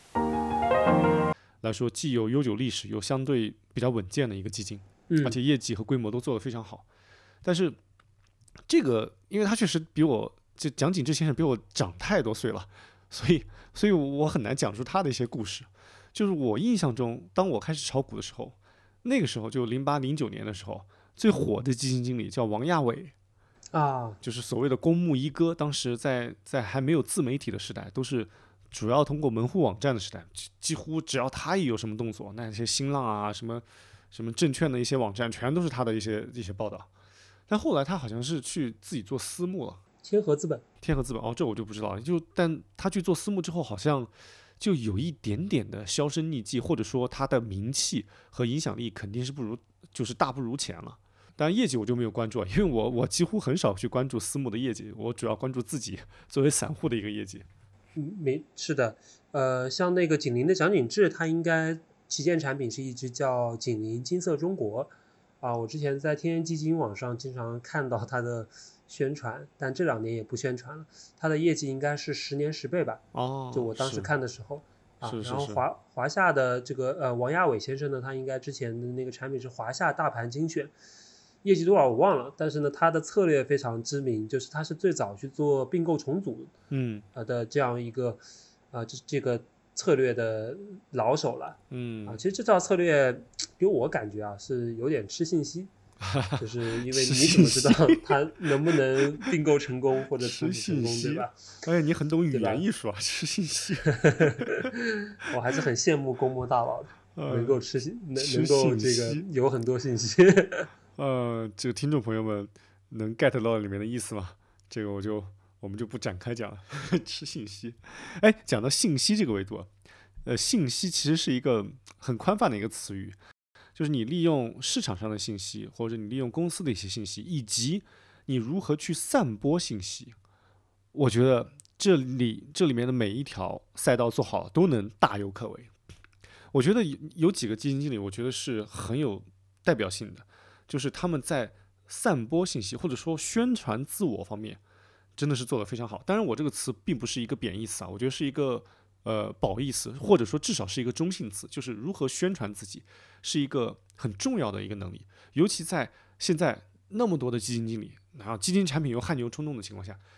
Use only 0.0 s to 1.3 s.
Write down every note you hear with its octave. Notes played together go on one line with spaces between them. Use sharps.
D#2 D#3 A#3 A#5
G#5
G#5
F5
C5
D#5
F2 D#3 A#3 C5
A#4